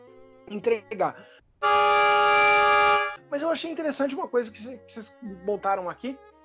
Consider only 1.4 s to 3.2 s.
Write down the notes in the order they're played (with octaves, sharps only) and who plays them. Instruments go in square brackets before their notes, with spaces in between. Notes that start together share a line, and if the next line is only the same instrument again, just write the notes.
[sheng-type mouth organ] G#4 D5 D6 F6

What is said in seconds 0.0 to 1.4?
entregar.